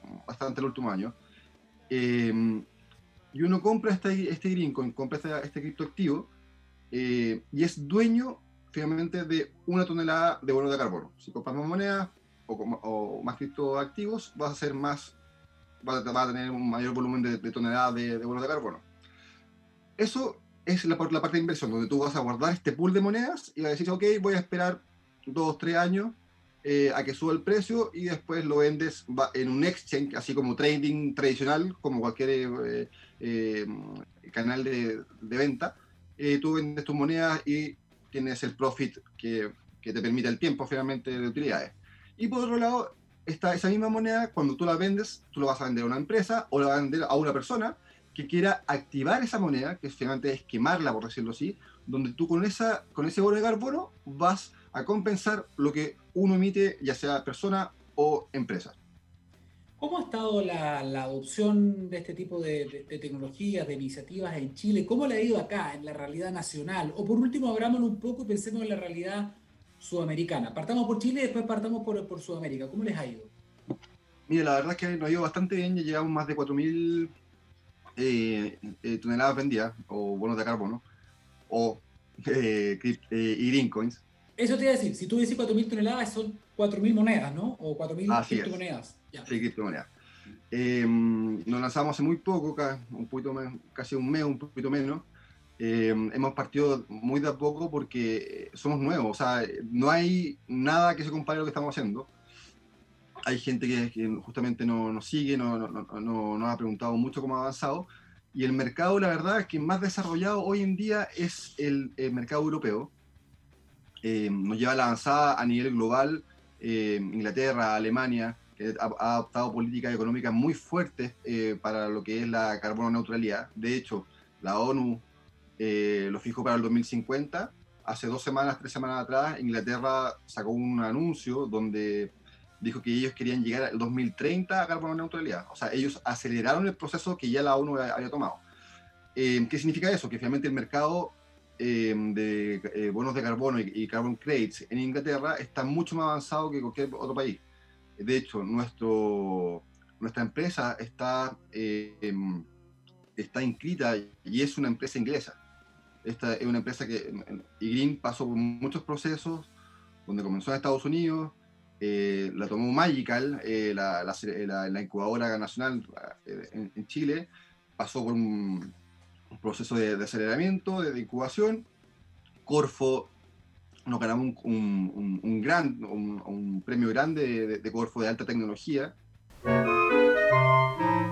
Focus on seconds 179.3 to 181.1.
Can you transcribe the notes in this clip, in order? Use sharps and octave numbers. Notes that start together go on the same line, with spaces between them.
F2 C3 A#3 F#4 B4 C#5
F4 A4 C6 D#6
B3 D4 G#4 B4
D#5
C3 C6
A2 F3 D#4 E4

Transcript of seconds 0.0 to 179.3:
bastante el último año. Eh, y uno compra este, este Greencoin, compra este, criptoactivo eh, y es dueño finalmente de una tonelada de bonos de carbono. Si compras más monedas o, más criptoactivos, vas a ser más, vas a, tener un mayor volumen de, toneladas de, de de carbono. Eso es la, parte de inversión, donde tú vas a guardar este pool de monedas y vas a decir, ok, voy a esperar dos, tres años eh, a que suba el precio y después lo vendes en un exchange, así como trading tradicional, como cualquier eh, eh, canal de, de venta. tú vendes tus monedas y tienes el profit que, te permite el tiempo finalmente de utilidades. Y por otro lado, está esa misma moneda, cuando tú la vendes, tú la vas a vender a una empresa o la vas a vender a una persona que quiera activar esa moneda, que finalmente es quemarla, por decirlo así, donde tú con, esa, con ese bono de carbono vas a compensar lo que uno emite, ya sea persona o empresa. ¿Cómo ha estado la, adopción de este tipo de, tecnologías, de iniciativas en Chile? ¿Cómo le ha ido acá, en la realidad nacional? O por último, abrámoslo un poco y pensemos en la realidad sudamericana. Partamos por Chile y después partamos por, por Sudamérica. ¿Cómo les ha ido? Mira, la verdad es que nos ha ido bastante bien, ya llevamos más de 4.000 eh, eh, toneladas vendidas, o bonos de carbono, o eh, eh, y green coins. Eso te iba a decir, si tú dices 4.000 toneladas, son 4.000 monedas, ¿no? O 4.000 criptomonedas. Sí, criptomonedas. nos lanzamos hace muy poco, un poquito casi un mes, un poquito menos. hemos partido muy de a poco porque somos nuevos, o sea, no hay nada que se compare a lo que estamos haciendo hay gente que, justamente nos no sigue, nos no, no, ha preguntado mucho cómo ha avanzado. Y el mercado, la verdad, es que más desarrollado hoy en día es el, mercado europeo. Eh, nos lleva a la avanzada a nivel global. Eh, Inglaterra, Alemania, que ha, adoptado políticas económicas muy fuertes eh, para lo que es la carbono neutralidad. De hecho, la ONU lo fijó para el 2050. Hace dos semanas, tres semanas atrás, Inglaterra sacó un anuncio donde dijo que ellos querían llegar al 2030 a carbono neutralidad. O sea, ellos aceleraron el proceso que ya la ONU había tomado. Eh, ¿Qué significa eso? Que finalmente el mercado eh, de eh, bonos de carbono y, carbon credits en Inglaterra está mucho más avanzado que cualquier otro país. De hecho, nuestro, nuestra empresa está, está inscrita y es una empresa inglesa. Esta es una empresa que, y Green pasó por muchos procesos, donde comenzó en Estados Unidos, eh, la tomó Magical, eh, la, incubadora nacional eh, en, Chile, pasó por un, proceso de, aceleramiento, de, incubación, Corfo, nos ganamos un, gran, un, premio grande de, Corfo de alta tecnología,